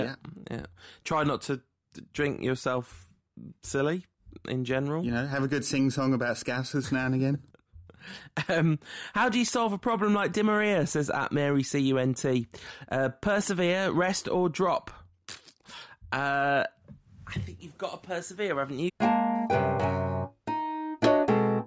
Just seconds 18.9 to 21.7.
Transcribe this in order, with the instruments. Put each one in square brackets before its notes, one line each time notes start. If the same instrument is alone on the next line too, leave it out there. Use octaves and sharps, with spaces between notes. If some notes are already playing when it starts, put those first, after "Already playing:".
[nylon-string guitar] G#3 A#3 G5 A5
F#2 C3 G3 B4 G5
F#2 C3 G#5
D#4
D4 E4 F#4 A#4 C#5 D#5
B2 G#3 C4 A4